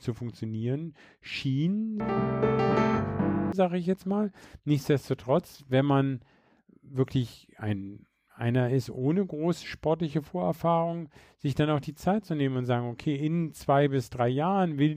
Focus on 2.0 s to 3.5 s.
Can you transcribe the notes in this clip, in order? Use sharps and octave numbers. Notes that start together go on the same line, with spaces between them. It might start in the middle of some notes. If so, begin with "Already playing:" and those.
Already playing: C2 A3 A4
G4
C3 G3
C2 A3 A4
G4
C3 G3
A3 A4
G1
G2 E3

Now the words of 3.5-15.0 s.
sage ich jetzt mal. Nichtsdestotrotz, wenn man wirklich ein einer ist ohne große sportliche Vorerfahrung, sich dann auch die Zeit zu nehmen und sagen, okay, in zwei bis drei Jahren will